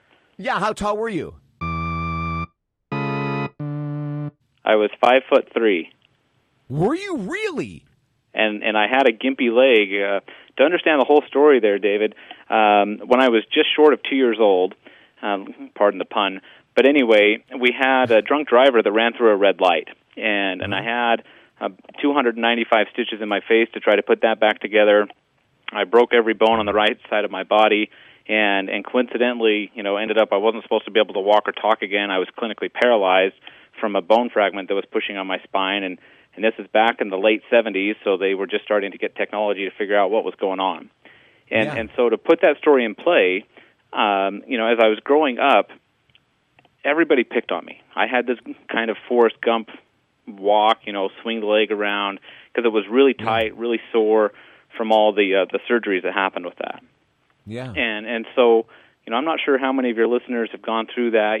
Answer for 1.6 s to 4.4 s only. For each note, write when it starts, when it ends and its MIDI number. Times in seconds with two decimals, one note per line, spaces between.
1.61 2.44 40
1.61 2.44 86
2.92 3.46 49
2.92 3.46 56
2.92 3.46 65
2.92 3.46 69
2.92 3.46 83
2.92 3.46 87
3.60 4.28 50